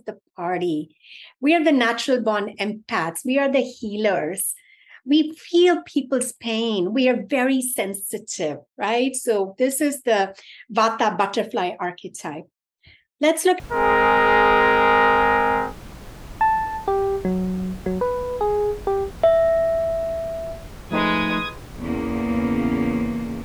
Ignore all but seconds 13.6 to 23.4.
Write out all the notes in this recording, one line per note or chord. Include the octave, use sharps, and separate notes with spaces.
G#3 C4 G#4 A#4
A5
G4
F#3
F#3
B4
G#4
G4
E5
F3 G#3 A3 D#4 B4 D#6 G#6
E2 C#3 A#3